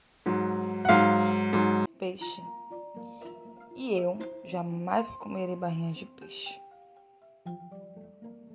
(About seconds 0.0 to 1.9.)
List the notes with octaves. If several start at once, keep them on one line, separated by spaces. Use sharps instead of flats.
G#2 F#3
F#5
G#2 F#3 F5
G#2 F#3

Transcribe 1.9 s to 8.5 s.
peixe. E eu jamais comerei barrinhas de peixe.